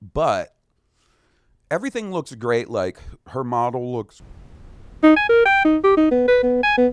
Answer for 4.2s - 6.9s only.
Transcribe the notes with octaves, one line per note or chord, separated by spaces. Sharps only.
D#4
G#5
A#4
G5
D#4
G4
D#4
B3
B4
B3
G#5
B3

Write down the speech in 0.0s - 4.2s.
but everything looks great. Like her model looks